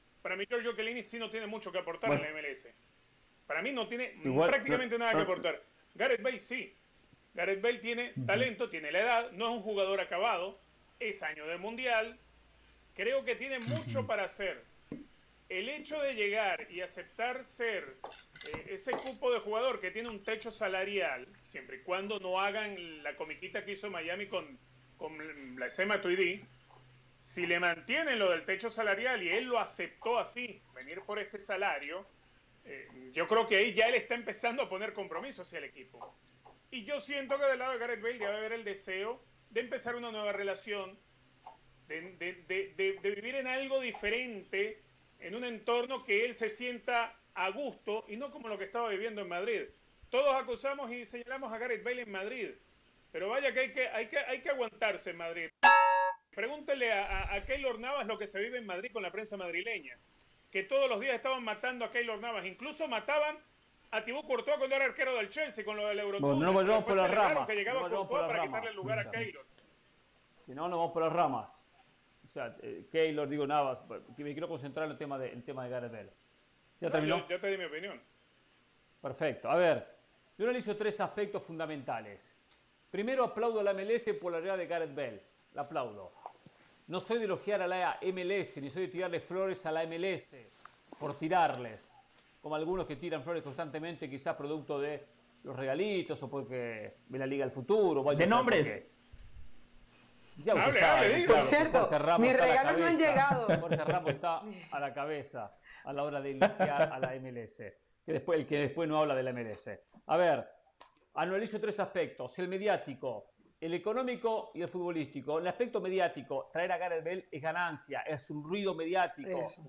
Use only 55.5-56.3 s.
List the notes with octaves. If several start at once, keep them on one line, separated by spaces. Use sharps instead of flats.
C#5 A5 A#5 E6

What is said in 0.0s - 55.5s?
Para mí Giorgio Chiellini sí no tiene mucho que aportar a la MLS. Para mí no tiene prácticamente nada que aportar. Gareth Bale sí. Gareth Bale tiene talento, tiene la edad, no es un jugador acabado, es año de mundial, creo que tiene mucho para hacer. El hecho de llegar y aceptar ser eh, ese cupo de jugador que tiene un techo salarial, siempre y cuando no hagan la comiquita que hizo Miami con, con la SEMA 2D, si le mantienen lo del techo salarial y él lo aceptó así, venir por este salario, eh, yo creo que ahí ya él está empezando a poner compromiso hacia el equipo. Y yo siento que del lado de Gareth Bale debe haber el deseo de empezar una nueva relación, de, vivir en algo diferente, en un entorno que él se sienta a gusto y no como lo que estaba viviendo en Madrid. Todos acusamos y señalamos a Gareth Bale en Madrid, pero vaya que hay que, hay que, hay que aguantarse en Madrid.